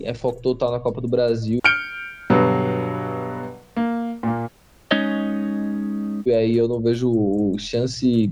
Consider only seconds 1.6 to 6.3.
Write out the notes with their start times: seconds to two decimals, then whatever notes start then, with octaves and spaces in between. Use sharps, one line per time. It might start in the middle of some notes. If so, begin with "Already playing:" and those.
1.64 F6 G6 C#7 D7 G7
2.30 G2 B2 D3 F#3 G3
3.76 A#3
4.23 A#2 A#3
4.91 G#3 C#4 D#4 C#5 D#5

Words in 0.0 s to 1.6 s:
é foco total na Copa do Brasil